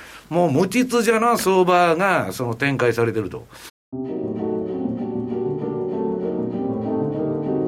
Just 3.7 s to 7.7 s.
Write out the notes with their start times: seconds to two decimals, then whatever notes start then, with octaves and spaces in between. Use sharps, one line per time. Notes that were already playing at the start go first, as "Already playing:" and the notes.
3.92 C3
4.08 F#3 A#3 D#4
4.23 A2
4.39 A3 D#4 F#4
4.54 F#3
4.70 C4 F#4
4.84 A#2
5.00 G3 D4 F#4
5.15 A#2
5.31 G3 A#3 D4 F#4
5.46 D3
5.61 G3 A#3 D4 F#4
5.77 F#3
5.92 A3 C4 F#4
6.08 F#3
6.23 A#3 D#4
6.38 A#2
6.53 G3
6.58 C4
6.68 A2
6.85 A3 C4 D#4
7.00 D3
7.14 G3 A#3 D#4
7.31 D3
7.45 G3 C4 D#4 F#4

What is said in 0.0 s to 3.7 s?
もう無秩序な相場がその展開されてると。